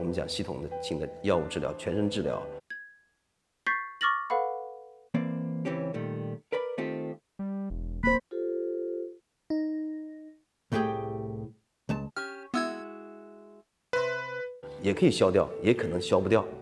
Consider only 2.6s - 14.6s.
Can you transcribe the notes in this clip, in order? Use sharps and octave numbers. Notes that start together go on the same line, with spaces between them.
G#6
C#6 G6 A6 B6 C7
C#6 D6 F6 A6 A#6 F#7
A4 B4 F5 F#5 B5
E3 A#3 C4 D5
C#2 E3 C4 C#4 G4
A#2 D#3 G3 A3
A#4 B4 D5 B5
D#3 A3 C4 F4 G4
G3
E1
D1 A#3 C5 B5
F4 G4 A4 C5
D#4
C2 A2 A3 G4 G#4 G5
C#2 G#3 A5
C#4 G4 F6
G#3 B3 E4 F#4 E6 G#6
C3 B4 C5